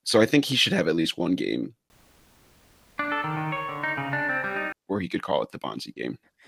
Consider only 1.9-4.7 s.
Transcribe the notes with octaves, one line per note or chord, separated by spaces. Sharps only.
D4
A4
D#3
D#3
C#5
D3
D#4
C#3
D4
C4
G3
D#4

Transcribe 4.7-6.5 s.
where he could call it the Bonzie game.